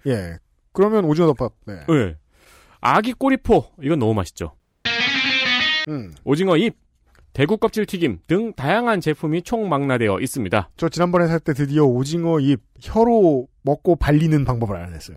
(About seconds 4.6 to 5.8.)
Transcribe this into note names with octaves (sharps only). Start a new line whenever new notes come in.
A#3
B3
C#4
C4
C#4
C4
B3
D#4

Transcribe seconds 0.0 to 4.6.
예. 그러면 오징어 덮밥. 네. 네. 아기 꼬리포 이건 너무 맛있죠.